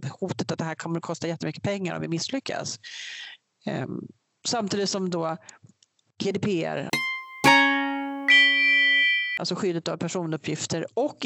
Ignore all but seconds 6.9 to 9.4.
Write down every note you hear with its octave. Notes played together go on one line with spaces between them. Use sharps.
C6
C#4 C#5 A#5
B6 D7 G7